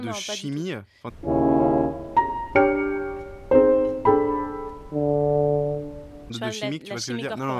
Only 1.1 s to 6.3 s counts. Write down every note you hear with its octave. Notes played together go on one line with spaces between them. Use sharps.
D#2 C#3 C#4 E4
A#5
D4 G4 C#5 G5 F6 C#7
C4 D#4 G#4 C5
D4 G#4 A4 G5 B5
D3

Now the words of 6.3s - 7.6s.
de, chimique, tu vois ce que je veux dire Non, non,